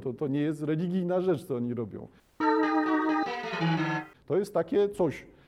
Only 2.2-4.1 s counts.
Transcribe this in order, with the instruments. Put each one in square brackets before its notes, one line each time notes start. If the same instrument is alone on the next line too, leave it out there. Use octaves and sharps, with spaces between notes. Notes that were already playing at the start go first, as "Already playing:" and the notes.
[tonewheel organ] D#4 [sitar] A4
[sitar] G4
F#4
G4
A#3
A3
F#3
D#3
D3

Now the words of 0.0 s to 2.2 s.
To, to nie jest religijna rzecz, co oni robią.